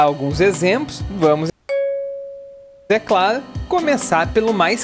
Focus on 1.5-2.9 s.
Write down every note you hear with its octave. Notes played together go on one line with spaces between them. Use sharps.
C#5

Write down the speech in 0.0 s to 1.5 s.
alguns exemplos, vamos,